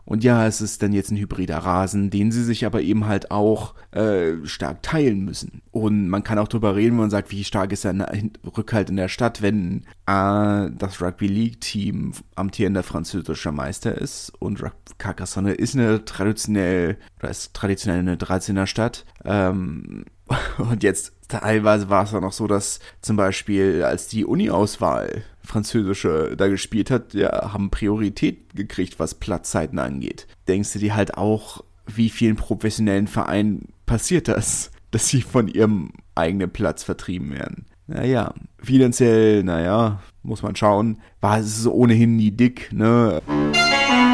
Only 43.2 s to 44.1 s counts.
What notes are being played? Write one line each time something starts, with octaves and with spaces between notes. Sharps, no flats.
D2
F5
C#4
B3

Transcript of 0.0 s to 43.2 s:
Und ja, es ist dann jetzt ein hybrider Rasen, den sie sich aber eben halt auch äh, stark teilen müssen. Und man kann auch drüber reden, wenn man sagt, wie stark ist der Rückhalt in der Stadt, wenn äh, das Rugby League Team amtierender französischer Meister ist und Carcassonne ist eine traditionell, oder ist traditionell eine 13er Stadt. Ähm, und jetzt teilweise war es auch noch so, dass zum Beispiel als die Uni-Auswahl französische da gespielt hat, ja, haben Priorität gekriegt, was Platzzeiten angeht. Denkst du dir halt auch, wie vielen professionellen Vereinen passiert das, dass sie von ihrem eigenen Platz vertrieben werden? Naja, finanziell, naja, muss man schauen. War es ohnehin nie dick, ne?